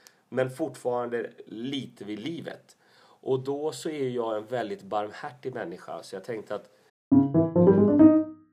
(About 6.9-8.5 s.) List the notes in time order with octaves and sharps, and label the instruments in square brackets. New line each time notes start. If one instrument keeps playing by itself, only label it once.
[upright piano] C#3
E3
F3
G3
G#3
D4
D#4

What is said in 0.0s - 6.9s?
Men fortfarande lite vid livet. Och då så är jag en väldigt barmhärtig människa. Så jag tänkte att